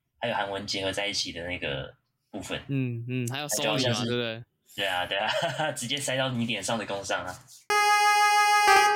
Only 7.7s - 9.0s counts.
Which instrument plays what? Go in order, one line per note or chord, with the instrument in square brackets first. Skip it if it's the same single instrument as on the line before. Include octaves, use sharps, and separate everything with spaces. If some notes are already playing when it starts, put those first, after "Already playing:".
Already playing: [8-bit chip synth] G#4
G4
G#4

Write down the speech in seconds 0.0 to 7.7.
还有韩文结合在一起的那个部分，嗯嗯，还有收礼嘛，对不对？对啊对啊，直接塞到你脸上的工商啊，